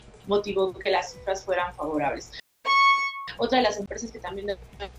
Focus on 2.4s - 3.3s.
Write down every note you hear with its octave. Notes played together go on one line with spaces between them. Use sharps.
C#6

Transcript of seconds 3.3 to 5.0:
Otra de las empresas que también